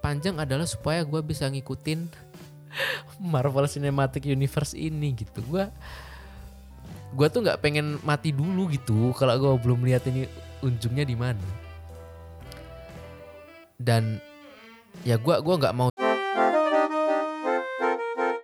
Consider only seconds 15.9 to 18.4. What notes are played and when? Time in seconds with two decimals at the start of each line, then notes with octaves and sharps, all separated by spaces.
15.99 A3 C4 G4 G5
16.35 A3 C4 F4 G4 F5
16.53 D#4 D#5
16.65 D5
16.71 D4 D#4 G4 D#5
16.89 D#4 D#5
17.07 D4 G4
17.44 C4 F4 A4 C5
17.80 C4 F4 A4 A#4
17.98 A#4
18.16 C4 F4 A4 A#4